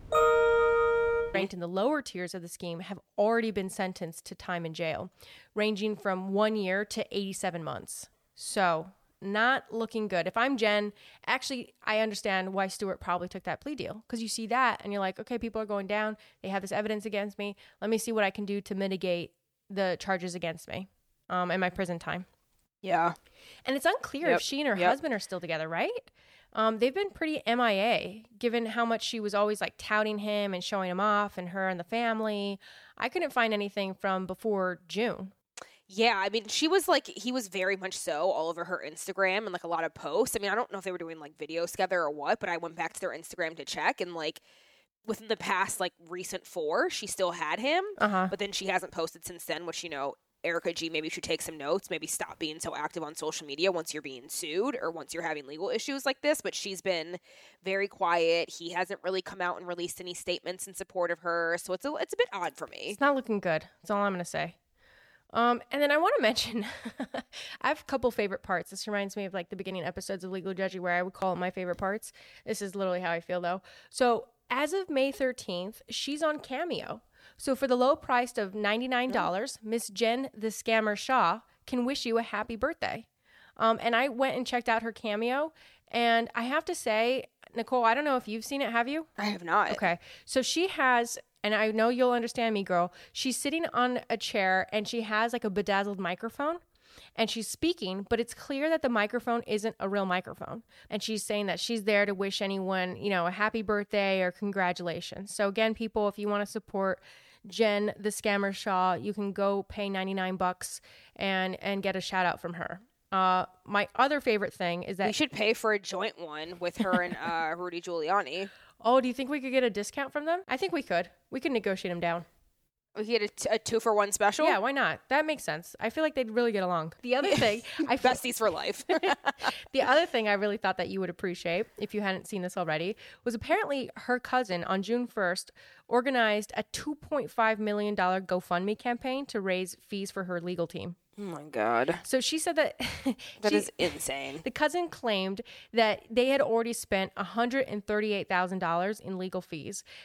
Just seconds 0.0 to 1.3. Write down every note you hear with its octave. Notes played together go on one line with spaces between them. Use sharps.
A#4 D#5 D#6